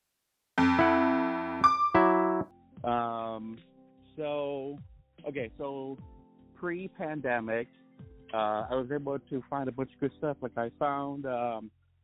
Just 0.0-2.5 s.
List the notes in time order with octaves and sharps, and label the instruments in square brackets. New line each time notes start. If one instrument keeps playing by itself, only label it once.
[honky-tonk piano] F2
[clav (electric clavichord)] E4 F#5
[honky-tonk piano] D6
[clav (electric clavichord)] F#3 E4 E5